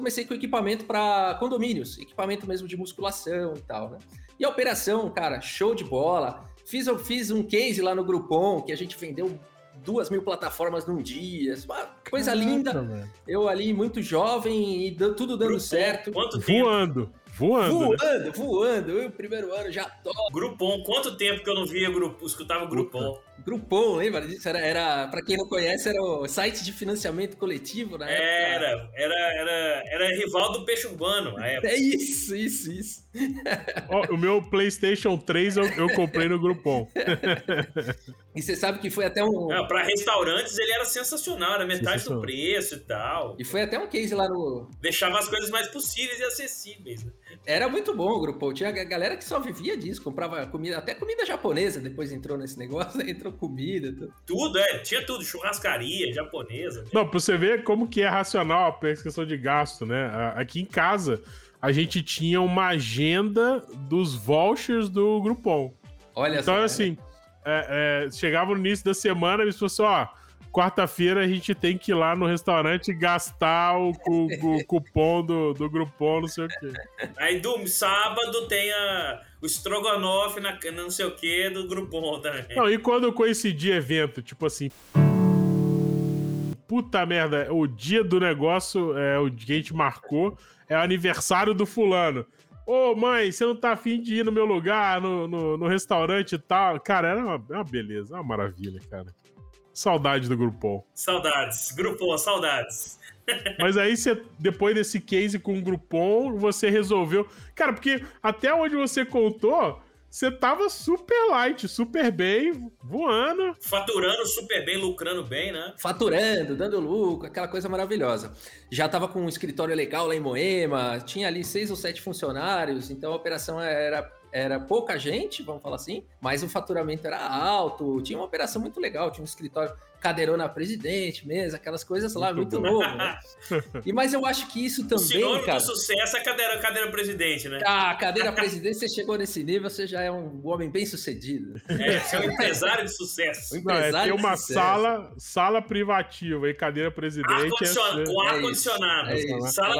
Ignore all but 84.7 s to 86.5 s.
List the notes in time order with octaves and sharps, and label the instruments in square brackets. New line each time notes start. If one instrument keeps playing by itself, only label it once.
[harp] A2 D3 F#3 A3 E4